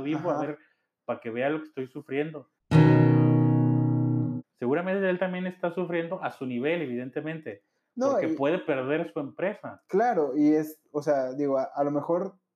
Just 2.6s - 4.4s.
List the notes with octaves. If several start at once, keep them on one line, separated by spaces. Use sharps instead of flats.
B2 D#3 C#4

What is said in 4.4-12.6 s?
Seguramente él también está sufriendo a su nivel, evidentemente. No, porque puede perder su empresa. Claro, y es, o sea, digo, a, lo mejor